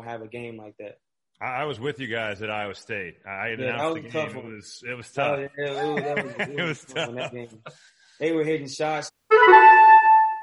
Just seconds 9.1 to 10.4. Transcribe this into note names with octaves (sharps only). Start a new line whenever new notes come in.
A4
B4
B5
F#4
A5